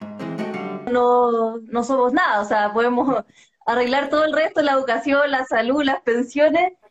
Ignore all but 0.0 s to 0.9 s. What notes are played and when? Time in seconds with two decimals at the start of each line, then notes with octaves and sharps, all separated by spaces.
0.01 G#2
0.19 G#2 E3 G#3 C4
0.38 G#3 A3 F#4 D#5 F5 G5
0.54 F#2 D3 G3 F5 F#5